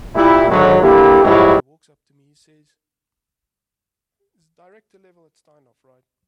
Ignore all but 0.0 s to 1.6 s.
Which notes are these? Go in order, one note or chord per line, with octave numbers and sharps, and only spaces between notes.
A#2 G3 E4
G#1 D3 F#3
D3 A#3 E4 G4
A#1 G#2 F#3 G3 E4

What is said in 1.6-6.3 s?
walks up to me. He says, it's director level at Steinhoff, right?